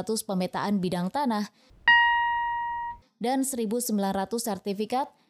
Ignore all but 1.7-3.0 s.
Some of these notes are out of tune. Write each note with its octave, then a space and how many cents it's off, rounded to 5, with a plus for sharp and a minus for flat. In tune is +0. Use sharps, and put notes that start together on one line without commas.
A#5 +25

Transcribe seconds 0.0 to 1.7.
pemetaan bidang tanah